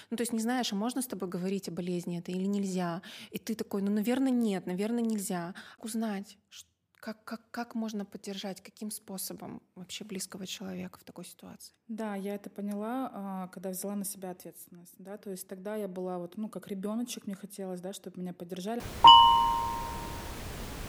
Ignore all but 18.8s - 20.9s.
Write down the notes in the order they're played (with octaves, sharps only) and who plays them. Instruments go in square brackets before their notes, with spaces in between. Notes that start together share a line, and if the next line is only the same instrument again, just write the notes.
[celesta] A#5 C6 F#7